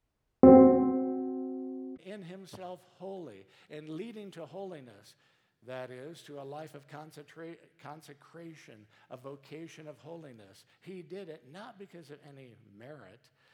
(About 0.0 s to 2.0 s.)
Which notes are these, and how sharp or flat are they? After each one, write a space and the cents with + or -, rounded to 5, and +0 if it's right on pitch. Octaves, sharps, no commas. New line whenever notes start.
C4 +0 F#4 +0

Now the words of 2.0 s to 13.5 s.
in himself holy and leading to holiness, that is, to a life of consecration, a vocation of holiness. He did it not because of any merit